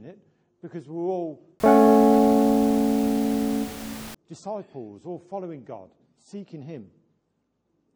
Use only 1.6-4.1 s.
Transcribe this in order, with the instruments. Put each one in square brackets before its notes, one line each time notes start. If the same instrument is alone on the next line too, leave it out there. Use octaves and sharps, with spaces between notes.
[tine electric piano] A3 C#4 F#5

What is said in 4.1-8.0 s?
disciples, all following God, seeking him.